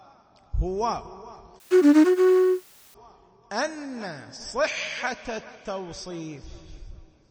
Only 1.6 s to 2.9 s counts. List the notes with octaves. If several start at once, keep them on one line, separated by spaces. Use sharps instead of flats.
F#4
D4
D#4
F#4
F#4